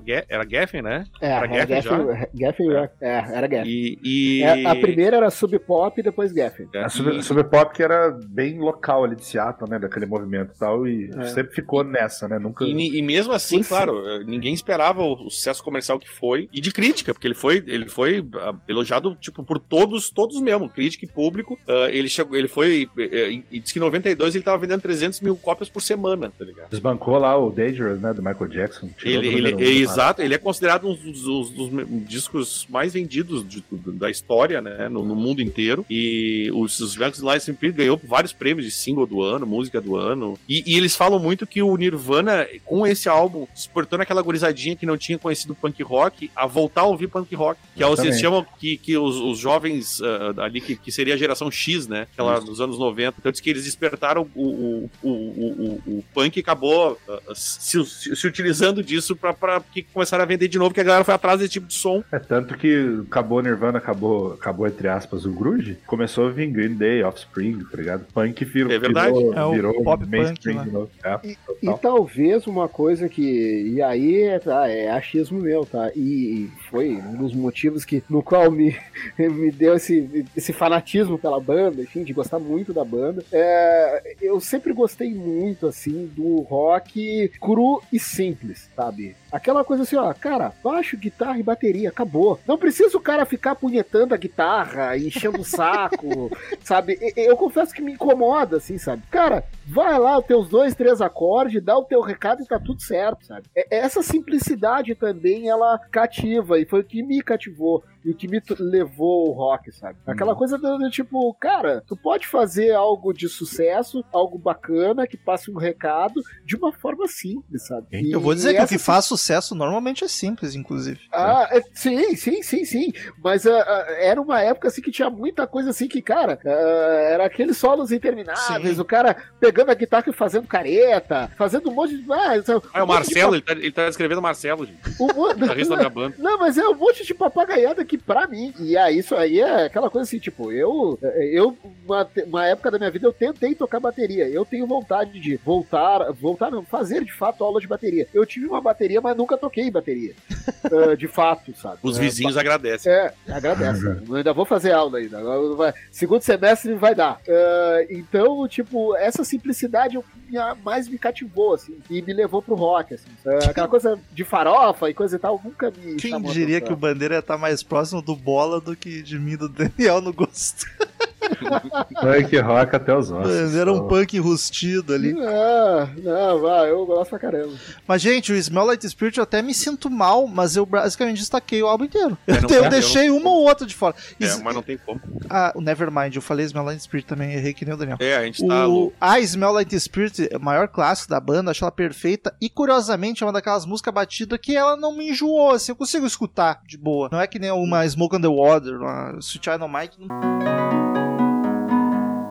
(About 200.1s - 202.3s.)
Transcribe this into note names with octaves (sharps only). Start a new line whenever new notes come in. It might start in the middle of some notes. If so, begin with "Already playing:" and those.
Already playing: B2
F#3 B3
C#5
C#3 D#5
B4
B3 D#4
C#3 G#4
B3
G#2
D#3 B3
G#2